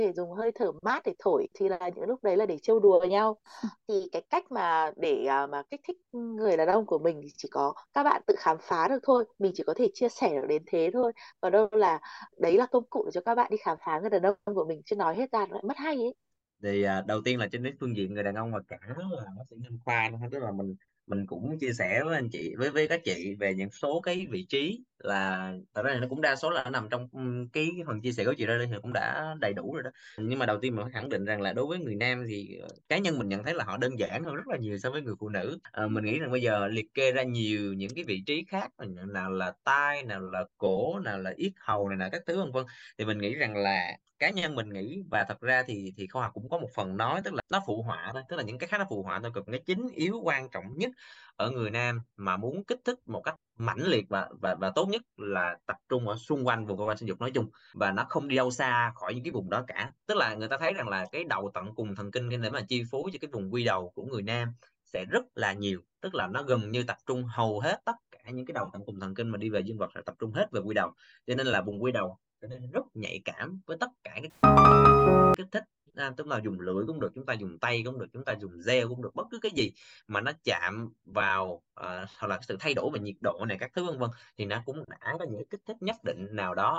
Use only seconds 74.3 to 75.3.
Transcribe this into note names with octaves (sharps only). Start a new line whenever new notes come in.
C#2 D#6
D6
C#3 D#6
E6
C#3 D#6
F#3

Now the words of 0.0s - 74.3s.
thể dùng hơi thở mát để thổi. Thì là những lúc đấy là để trêu đùa với nhau. Thì cái cách mà để à, mà kích thích người đàn ông của mình thì chỉ có các bạn tự khám phá được thôi. Mình chỉ có thể chia sẻ được đến thế thôi. Còn đâu là đấy là công cụ để cho các bạn đi khám phá người đàn ông của mình. Chứ nói hết ra lại mất hay ấy. Thì uh, đầu tiên là trên cái phương diện người đàn ông mà cả là nó sẽ nhân khoa tức là mình mình cũng chia sẻ với anh chị với với các chị về những số cái vị trí là thật ra nó cũng đa số là nằm trong cái phần chia sẻ của chị ra đây thì cũng đã đầy đủ rồi đó. Nhưng mà đầu tiên mình phải khẳng định rằng là đối với người nam thì ờ, cá nhân mình nhận thấy là họ đơn giản hơn rất là nhiều so với người phụ nữ. À, mình nghĩ rằng bây giờ liệt kê ra nhiều những cái vị trí khác nào là tai nào là cổ nào là yết hầu này là các thứ vân vân thì mình nghĩ rằng là cá nhân mình nghĩ, và thật ra thì thì khoa học cũng có một phần nói tức là nó phụ họa thôi, tức là những cái khác nó phụ họa thôi, còn cái chính yếu quan trọng nhất ở người nam mà muốn kích thích một cách mãnh liệt và và và tốt nhất là tập trung ở xung quanh vùng cơ quan sinh dục nói chung, và nó không đi đâu xa khỏi những cái vùng đó cả. Tức là người ta thấy rằng là cái đầu tận cùng thần kinh để mà chi phối cho cái vùng quy đầu của người nam sẽ rất là nhiều, tức là nó gần như tập trung hầu hết tất cả những cái đầu tận cùng thần kinh mà đi về dương vật sẽ tập trung hết về quy đầu. Cho nên là vùng quy đầu cho nên rất nhạy cảm với tất cả các